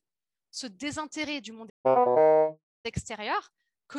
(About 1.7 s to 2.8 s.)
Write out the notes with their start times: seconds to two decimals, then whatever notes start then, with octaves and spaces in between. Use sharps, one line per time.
1.85 C3
1.96 B3
2.06 B2
2.16 D#3